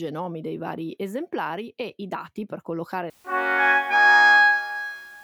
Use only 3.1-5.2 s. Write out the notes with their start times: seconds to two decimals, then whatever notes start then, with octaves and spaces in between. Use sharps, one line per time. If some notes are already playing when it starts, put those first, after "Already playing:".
3.28 A#3 C#4 F#4
3.58 G#5
3.90 A#3 D#4 F#4 G#5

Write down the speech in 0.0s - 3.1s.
genomi dei vari esemplari e i dati per collocare